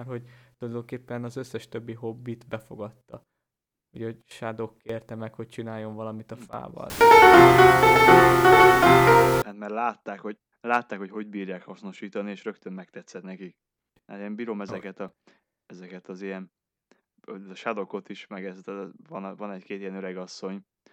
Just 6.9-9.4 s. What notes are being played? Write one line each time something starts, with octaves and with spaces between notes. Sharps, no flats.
A#4
A4
F#4
C3 F3 F4
F#4
A4
A4
C3 F3 F#4
F#4
A4
F#4
C3 F3 F4
A#4